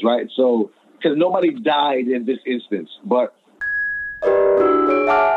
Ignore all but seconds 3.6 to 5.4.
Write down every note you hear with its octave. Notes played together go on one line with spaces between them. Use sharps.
G#6
G4 A#4 B4 D5 D#5
D4 E4 F#4 E6
G#4 C#5 D7
E5 F#5 G#5 A5 D6 F6